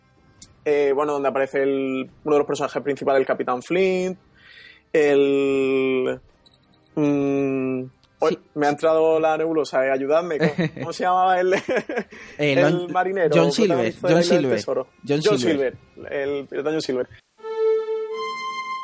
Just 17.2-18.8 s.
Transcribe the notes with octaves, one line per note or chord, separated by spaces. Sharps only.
A4
C6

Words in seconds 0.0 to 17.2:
eh, bueno, donde aparece el, uno de los personajes principales, el Capitán Flint, el... Me ha entrado la nebulosa, eh, ayudadme. ¿Cómo, se llamaba el, el, marinero? John Silver. John Silver. John, Silver. El John Silver.